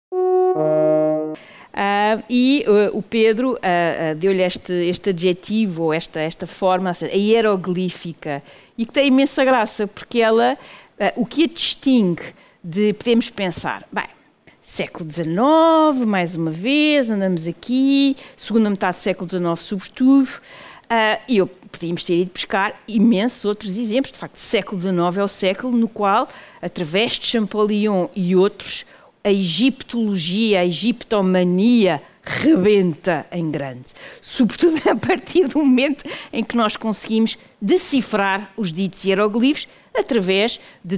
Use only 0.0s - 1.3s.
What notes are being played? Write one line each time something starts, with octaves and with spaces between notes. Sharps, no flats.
F#4
D#3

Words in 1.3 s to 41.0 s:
Uh, e uh, o Pedro uh, deu-lhe este, este adjetivo, esta, esta forma, a hieroglífica, e que tem imensa graça, porque ela, o que a distingue de, podemos pensar, bem, século XIX, mais uma vez, andamos aqui, segunda metade do século XIX sobretudo, e eu podíamos ter ido buscar imensos outros exemplos. De facto, século XIX é o século no qual, através de Champollion e outros, a egiptologia, a egiptomania rebenta em grande. Sobretudo a partir do momento em que nós conseguimos decifrar os ditos hieroglifos através de